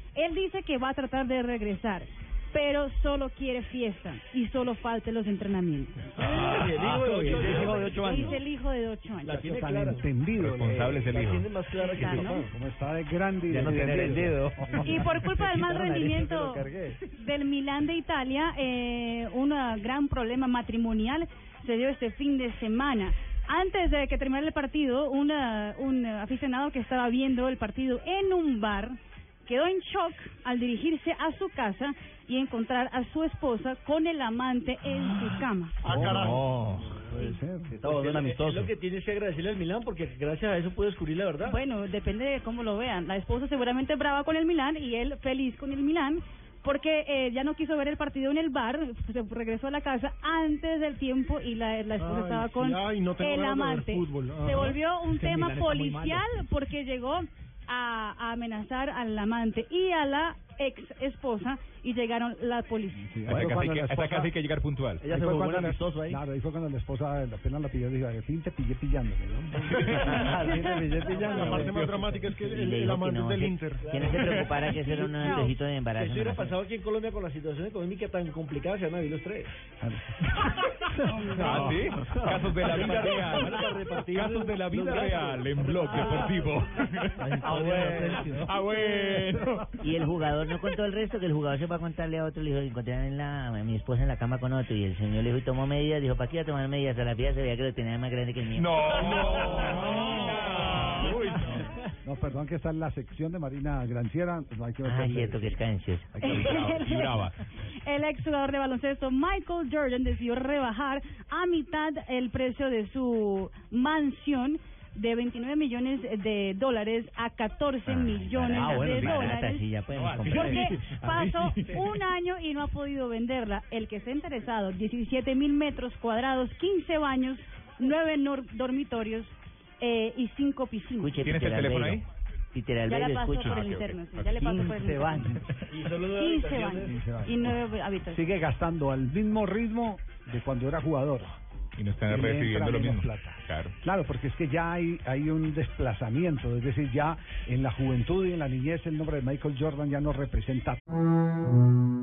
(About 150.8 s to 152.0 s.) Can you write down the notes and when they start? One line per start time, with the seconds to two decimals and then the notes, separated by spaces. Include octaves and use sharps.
150.91 E3
151.49 B2